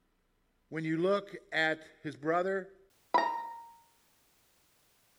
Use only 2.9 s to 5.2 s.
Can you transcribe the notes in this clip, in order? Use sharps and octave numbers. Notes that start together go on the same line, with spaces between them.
A#5 B5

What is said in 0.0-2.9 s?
When you look at his brother